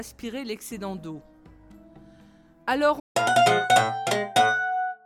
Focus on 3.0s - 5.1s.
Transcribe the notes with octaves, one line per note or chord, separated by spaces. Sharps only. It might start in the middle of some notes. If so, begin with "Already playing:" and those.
A2 F5
F#5
F5
F3 G#3 F#5
F#5
A2 G5
F3
G#3
A2 F#5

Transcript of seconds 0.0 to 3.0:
aspirer l'excédent d'eau. Alors